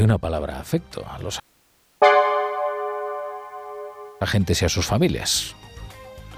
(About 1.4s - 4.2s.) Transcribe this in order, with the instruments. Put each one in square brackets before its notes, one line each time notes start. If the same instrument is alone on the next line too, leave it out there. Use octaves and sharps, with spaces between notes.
[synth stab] G#4 D5 F#5 C6